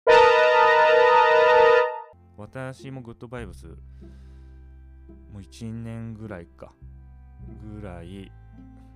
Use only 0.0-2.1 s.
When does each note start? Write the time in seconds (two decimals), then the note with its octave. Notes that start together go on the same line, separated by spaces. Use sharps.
0.07 A#4 B4 D#5 A5 A#5